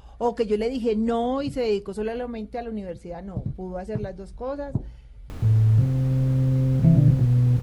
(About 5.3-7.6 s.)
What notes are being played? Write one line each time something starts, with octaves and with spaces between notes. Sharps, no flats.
A2
C3
C3 E3
B2 D3
C3
B2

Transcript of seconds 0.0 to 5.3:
o que yo le dije no y se dedicó solamente a la universidad, no, pudo hacer las dos cosas,